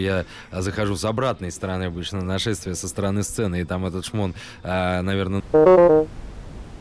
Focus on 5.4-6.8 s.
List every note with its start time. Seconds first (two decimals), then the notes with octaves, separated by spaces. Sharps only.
5.54 D#3
5.66 F#3
5.77 F3
5.89 D#3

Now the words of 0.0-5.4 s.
я а, захожу с обратной стороны обычно на нашествие, со стороны сцены, и там этот шмон, а, наверное,